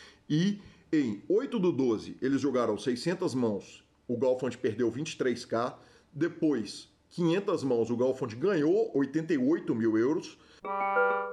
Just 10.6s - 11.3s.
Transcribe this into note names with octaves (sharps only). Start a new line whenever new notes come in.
G3 G#4
G5
B4
G#4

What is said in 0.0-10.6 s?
E em 8 do 12, eles jogaram 600 mãos o Galfond perdeu 23k. Depois, 500 mãos, o Galfond ganhou 88 mil euros.